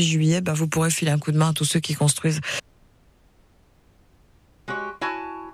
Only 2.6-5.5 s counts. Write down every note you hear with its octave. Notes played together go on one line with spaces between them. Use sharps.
G#3 F#4 G4 C#5
E4 F#4 C#5 G#5 A5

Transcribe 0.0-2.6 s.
juillet, bah, vous pourrez filer un coup de main à tous ceux qui construisent